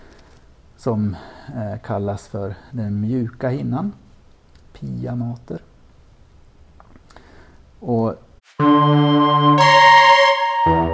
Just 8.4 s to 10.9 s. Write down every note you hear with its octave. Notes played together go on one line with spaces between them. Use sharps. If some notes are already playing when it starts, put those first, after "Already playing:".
D3 C6
C#5 A#5 C6
A#5
E2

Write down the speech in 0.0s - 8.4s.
som eh, kallas för den mjuka hinnan, piamater. Och